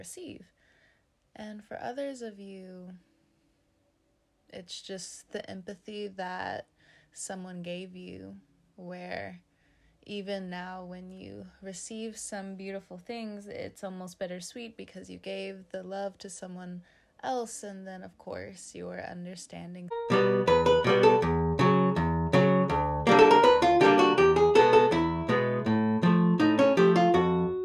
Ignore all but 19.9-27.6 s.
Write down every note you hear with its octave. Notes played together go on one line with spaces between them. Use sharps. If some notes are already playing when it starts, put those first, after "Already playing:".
Already playing: A#4
B2 G3 B3
E2 B4
B4
B2 G3 B3
A4
E2
C#3 F#3
E2
C#3 F#3
D2
D3 G3 A#3
A4
A#4
D2 B4
F4
D3 G3 A#3 G4
F#4
E2 G4
G#4
B2 G#3 B3 A4
A4
E2 E4
B2 G#3 B3
A2
F3 A3
A2 D#4
C#4
F3 A3 G4
F4
F2 F#4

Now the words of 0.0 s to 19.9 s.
receive. And for others of you, it's just the empathy that someone gave you where even now when you receive some beautiful things, it's almost bittersweet because you gave the love to someone else. And then, of course, your understanding